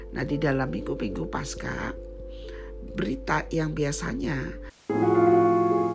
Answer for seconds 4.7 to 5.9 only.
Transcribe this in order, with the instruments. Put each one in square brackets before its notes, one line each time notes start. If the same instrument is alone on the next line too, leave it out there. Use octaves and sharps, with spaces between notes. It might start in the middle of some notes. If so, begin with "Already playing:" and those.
[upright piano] A2 F3 G#4
F#4
F4
F#4
G#4